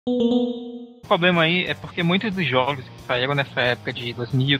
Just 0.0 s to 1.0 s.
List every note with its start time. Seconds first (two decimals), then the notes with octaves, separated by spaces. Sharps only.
0.07 B3
0.20 A#3
0.31 B3